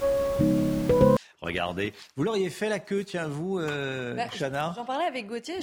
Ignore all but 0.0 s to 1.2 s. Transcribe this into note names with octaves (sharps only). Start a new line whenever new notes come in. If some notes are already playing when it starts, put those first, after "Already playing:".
Already playing: C#5
C#3 F3 G#3 B3 D#4
B4
C#3 G#3 B3 C5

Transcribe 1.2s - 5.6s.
Regardez. Vous l'auriez fait la queue, tiens, vous, euh, bah, Chana J'en parlais avec Gauthier.